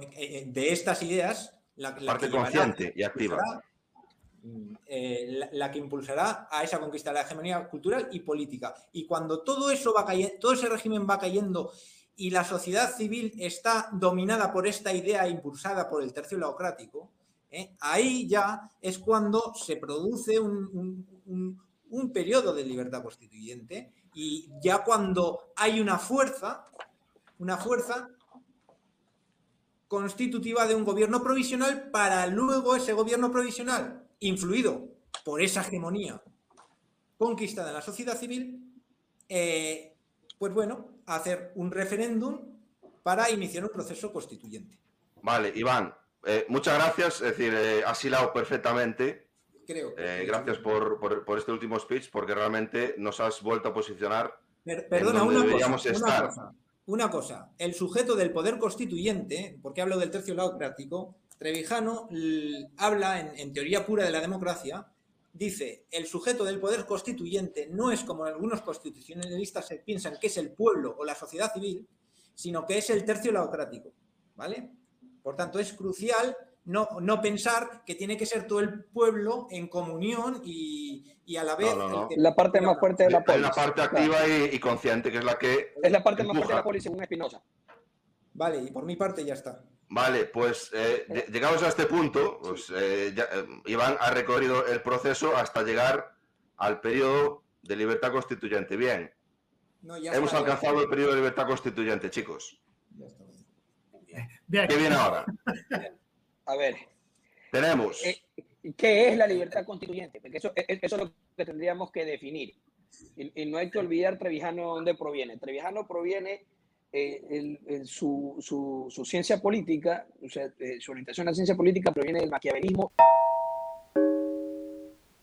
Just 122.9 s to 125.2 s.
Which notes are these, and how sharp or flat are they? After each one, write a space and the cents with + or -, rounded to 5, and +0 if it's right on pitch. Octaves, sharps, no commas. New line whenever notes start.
E5 +0 G5 +0 A#5 +0
D#4 +0 G4 +40 C#5 +0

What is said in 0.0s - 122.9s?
de estas ideas, la, parte consciente y activa. la, que impulsará a esa conquista de la hegemonía cultural y política. Y cuando todo eso va cayendo, todo ese régimen va cayendo y la sociedad civil está dominada por esta idea impulsada por el tercio laocrático, ¿eh? ahí ya es cuando se produce un, periodo de libertad constituyente y ya cuando hay una fuerza, una fuerza constitutiva de un gobierno provisional para luego ese gobierno provisional, influido por esa hegemonía conquistada en la sociedad civil, eh, pues bueno, hacer un referéndum para iniciar un proceso constituyente. Vale, Iván, eh, muchas gracias. Es decir, eh, has hilado perfectamente. Creo. Eh, gracias por, este último speech, porque realmente nos has vuelto a posicionar. perdona, una, cosa, estar. una cosa, El sujeto del poder constituyente, porque hablo del tercio laocrático, Trevijano habla en teoría pura de la democracia dice, el sujeto del poder constituyente no es como algunos constitucionalistas se piensan que es el pueblo o la sociedad civil, sino que es el tercio laocrático, ¿vale? Por tanto, es crucial no, no pensar que tiene que ser todo el pueblo en comunión y, a la vez... la parte más fuerte de la polis. Es la parte activa y, consciente, que es la que... Es la parte más fuerte de la polis, según Espinosa. Vale, y por mi parte ya está. Vale, pues eh, llegamos a este punto, pues eh, eh, Iván ha recorrido el proceso hasta llegar al periodo de libertad constituyente. Bien, hemos alcanzado el periodo de libertad constituyente, chicos. Bien. ¿Qué viene ahora? A ver. Tenemos. ¿Qué es la libertad constituyente? Porque eso, eso es lo que tendríamos que definir. Y, y no hay que olvidar Trevijano dónde proviene. Trevijano proviene eh, su, su, ciencia política, eh, su orientación a la ciencia política proviene del maquiavelismo